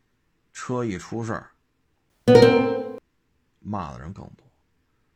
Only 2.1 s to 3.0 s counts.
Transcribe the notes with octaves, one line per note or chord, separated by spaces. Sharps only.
B3
A#4
C4